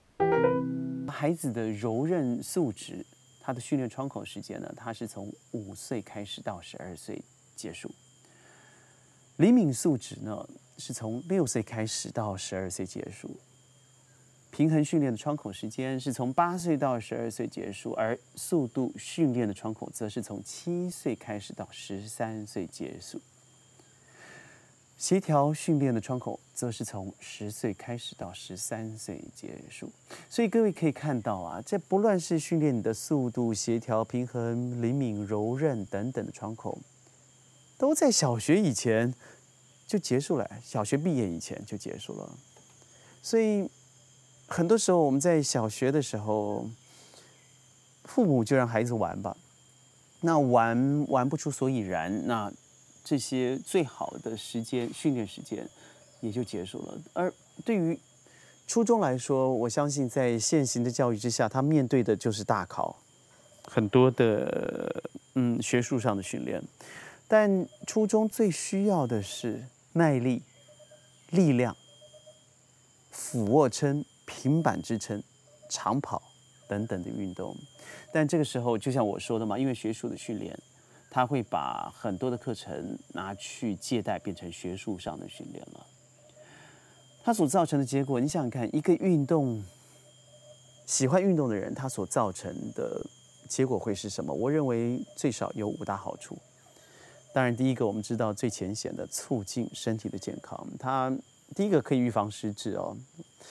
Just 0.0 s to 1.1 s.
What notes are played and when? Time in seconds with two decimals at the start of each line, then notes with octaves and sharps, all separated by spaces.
0.20 E3 G4
0.32 C3 A#4
0.44 B4
0.52 C3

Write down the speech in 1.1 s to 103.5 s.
孩子的柔韧素质，他的训练窗口时间呢，他是从五岁开始到十二岁结束。灵敏素质呢，是从六岁开始到十二岁结束。平衡训练的窗口时间是从八岁到十二岁结束，而速度训练的窗口则是从七岁开始到十三岁结束。协调训练的窗口则是从十岁开始到十三岁结束，所以各位可以看到啊，这不论是训练你的速度、协调、平衡、灵敏、柔韧等等的窗口，都在小学以前就结束了，小学毕业以前就结束了。所以很多时候我们在小学的时候，父母就让孩子玩吧，那玩玩不出所以然，那。这些最好的时间训练时间也就结束了。而对于初中来说，我相信在现行的教育之下，他面对的就是大考，很多的嗯学术上的训练。但初中最需要的是耐力、力量、俯卧撑、平板支撑、长跑等等的运动。但这个时候，就像我说的嘛，因为学术的训练。他会把很多的课程拿去借贷，变成学术上的训练了。他所造成的结果，你想想看，一个运动喜欢运动的人，他所造成的结果会是什么？我认为最少有五大好处。当然，第一个我们知道最浅显的，促进身体的健康。它第一个可以预防失智哦。